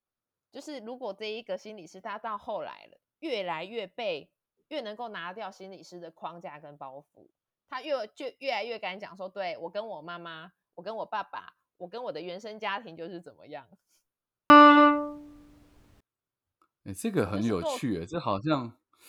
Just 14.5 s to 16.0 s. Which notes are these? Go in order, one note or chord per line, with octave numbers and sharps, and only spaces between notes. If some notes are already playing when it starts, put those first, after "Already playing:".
Already playing: D4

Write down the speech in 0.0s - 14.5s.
就是如果这一个心理师他到后来了，越来越被越能够拿掉心理师的框架跟包袱，他越就越来越敢讲说，对我跟我妈妈，我跟我爸爸，我跟我的原生家庭就是怎么样。